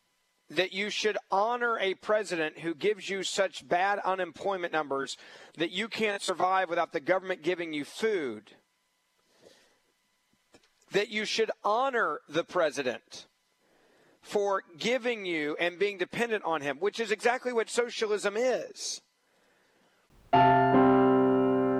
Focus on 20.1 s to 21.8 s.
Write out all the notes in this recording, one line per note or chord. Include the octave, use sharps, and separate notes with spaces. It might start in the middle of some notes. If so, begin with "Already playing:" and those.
C3 F5 A5
G3 C4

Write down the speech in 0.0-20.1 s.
that you should honor a president who gives you such bad unemployment numbers that you can't survive without the government giving you food. That you should honor the president for giving you and being dependent on him, which is exactly what socialism is.